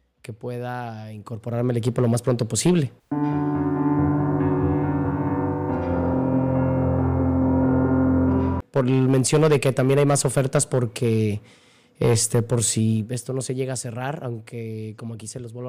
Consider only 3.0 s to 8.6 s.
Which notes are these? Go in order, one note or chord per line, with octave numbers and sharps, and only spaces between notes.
D3
F#2
F#2
D3
G1
F#2
F#2
G1
F#2
G1
F#2
F#2
F2
F1
F1
C3
F2
F1
F2
C3
F1
F1
C3
F1
G3